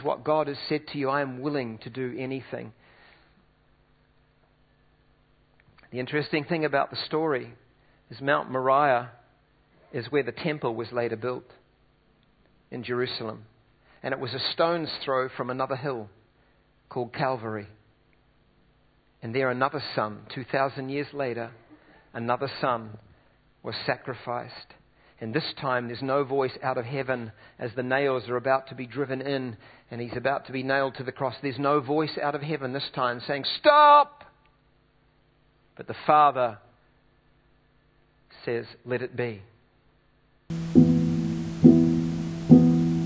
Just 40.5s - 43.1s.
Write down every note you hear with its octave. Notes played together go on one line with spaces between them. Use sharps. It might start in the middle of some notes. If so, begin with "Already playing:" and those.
Already playing: E3
E3 B3 E4
E3 B3 E4
E3 B3 E4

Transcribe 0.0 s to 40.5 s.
what God has said to you, I am willing to do anything. The interesting thing about the story is Mount Moriah is where the temple was later built in Jerusalem. And it was a stone's throw from another hill called Calvary. And there, another son, 2,000 years later, another son was sacrificed. And this time, there's no voice out of heaven as the nails are about to be driven in and he's about to be nailed to the cross. There's no voice out of heaven this time saying, Stop! But the Father says, Let it be.